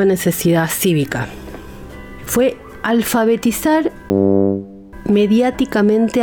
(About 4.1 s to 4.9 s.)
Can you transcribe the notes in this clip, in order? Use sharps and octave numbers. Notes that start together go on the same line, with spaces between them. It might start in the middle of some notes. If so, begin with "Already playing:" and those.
Already playing: G2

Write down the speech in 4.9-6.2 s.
mediáticamente